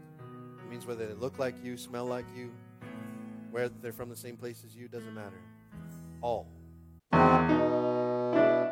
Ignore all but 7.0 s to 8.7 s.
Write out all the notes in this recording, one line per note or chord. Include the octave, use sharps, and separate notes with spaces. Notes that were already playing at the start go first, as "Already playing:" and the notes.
E2 D#3 C4 F#4
B2 D#4
D4 E4